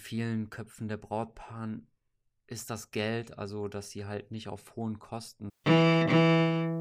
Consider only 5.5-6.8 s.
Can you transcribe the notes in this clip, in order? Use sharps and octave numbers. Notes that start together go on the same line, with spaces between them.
E3
E3